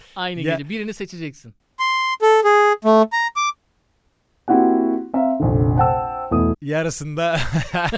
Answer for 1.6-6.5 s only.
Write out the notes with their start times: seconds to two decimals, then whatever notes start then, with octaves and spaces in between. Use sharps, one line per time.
1.79 C6
2.22 A4
2.44 G#4
2.85 A3
3.13 A#5
3.36 D6
4.48 A#3 C4 E4 F#4 G4 F#5
5.14 C4 E5 F5 A#5
5.40 F1 A#1 D3
5.76 C5 F#5 G5 A5 E6
6.31 E2 B2 A3 E4 D#6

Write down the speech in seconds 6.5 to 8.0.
Yarısında